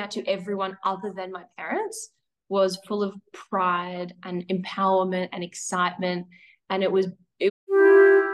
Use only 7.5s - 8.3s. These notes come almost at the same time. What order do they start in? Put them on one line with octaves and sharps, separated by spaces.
G4 F4 E4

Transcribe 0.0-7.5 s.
out to everyone other than my parents was full of pride and empowerment and excitement and it was it